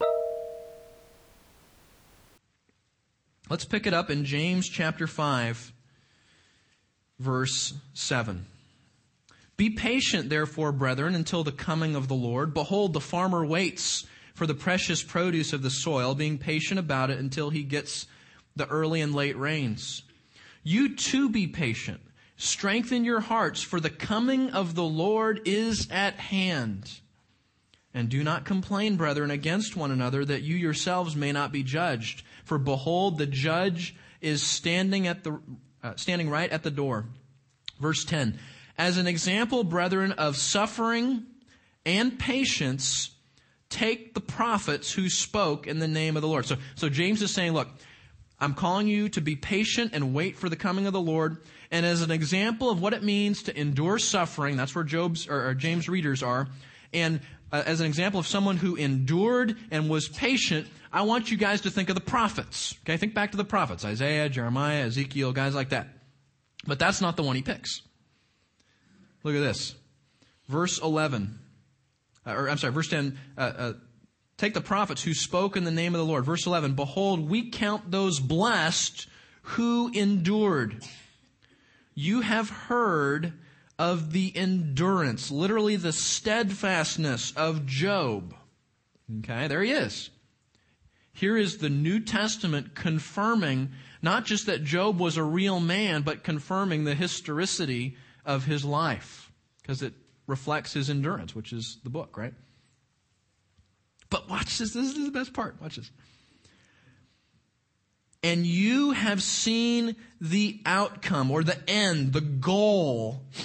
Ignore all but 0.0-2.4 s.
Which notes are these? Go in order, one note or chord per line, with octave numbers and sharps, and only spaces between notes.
A#4 D#5 E5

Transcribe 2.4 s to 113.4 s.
Let's pick it up in James chapter 5, verse 7. Be patient, therefore, brethren, until the coming of the Lord. Behold, the farmer waits for the precious produce of the soil, being patient about it until he gets the early and late rains. You too be patient. Strengthen your hearts, for the coming of the Lord is at hand. And do not complain, brethren, against one another, that you yourselves may not be judged. For behold, the judge is standing at the, uh, standing right at the door. Verse 10. As an example, brethren, of suffering and patience, take the prophets who spoke in the name of the Lord. So, so James is saying, look, I'm calling you to be patient and wait for the coming of the Lord. And as an example of what it means to endure suffering, that's where Job's or, or James readers are. And uh, as an example of someone who endured and was patient, I want you guys to think of the prophets. Okay, think back to the prophets: Isaiah, Jeremiah, Ezekiel, guys like that. But that's not the one he picks. Look at this, verse 11, uh, or I'm sorry, verse 10. Uh, uh Take the prophets who spoke in the name of the Lord. Verse 11, Behold, we count those blessed who endured. You have heard of the endurance, literally the steadfastness of Job. Okay, there he is. Here is the New Testament confirming not just that Job was a real man, but confirming the historicity of his life. Because it reflects his endurance, which is the book, right? But watch this. This is the best part. Watch this. And you have seen the outcome or the end, the goal